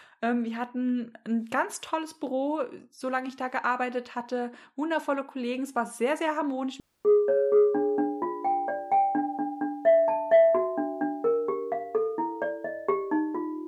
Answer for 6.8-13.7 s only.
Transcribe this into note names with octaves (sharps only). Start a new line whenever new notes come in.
G#4
C#5
G#4
D4
D4
F4
G5
D5
G5
D4
D4
D4
E5
A5
E5
F#4
D4
D4
A#4
G4
F5
A4
E4
D5
D#5
G4
D#4
F4